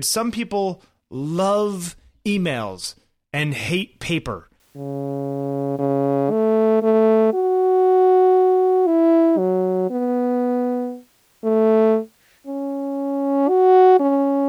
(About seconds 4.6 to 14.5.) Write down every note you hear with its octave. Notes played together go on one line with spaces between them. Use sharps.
C#3
C#3
A3
A3
F#4
E4
F#3
B3
A3
C#4
F#4
C#4